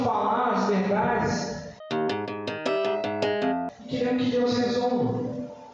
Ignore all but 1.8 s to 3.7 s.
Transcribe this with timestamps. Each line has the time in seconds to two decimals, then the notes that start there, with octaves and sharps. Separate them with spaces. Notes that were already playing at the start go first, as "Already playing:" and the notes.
Already playing: D#5
1.91 D#2
2.09 G#2
2.28 G#2
2.47 D#3
2.66 G3 E5
2.85 G#2
3.04 G#2
3.22 G#3
3.42 F2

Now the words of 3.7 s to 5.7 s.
e querendo que Deus resolva.